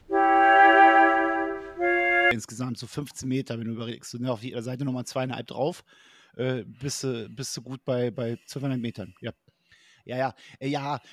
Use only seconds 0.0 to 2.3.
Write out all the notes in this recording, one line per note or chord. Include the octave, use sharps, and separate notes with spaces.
E4 G4 C#5
F4 C#5 F5